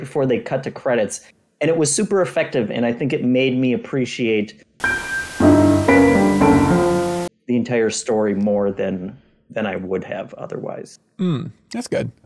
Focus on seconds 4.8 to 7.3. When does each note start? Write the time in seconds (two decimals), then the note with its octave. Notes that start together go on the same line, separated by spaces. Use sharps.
4.84 G6 D7
5.40 G2 D3 D#4 E4
5.88 F#1 A#3 C#4 B4 B6 D7
6.15 D3 G3
6.41 F#1 D2 A4 D7
6.70 F3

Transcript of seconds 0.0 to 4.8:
before they cut to credits, and it was super effective. And I think it made me appreciate